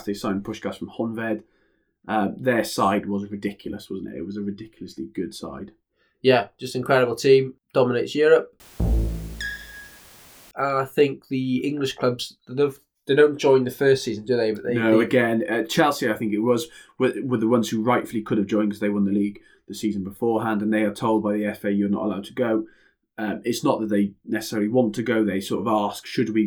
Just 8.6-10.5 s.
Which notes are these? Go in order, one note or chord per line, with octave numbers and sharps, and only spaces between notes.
A1
G#6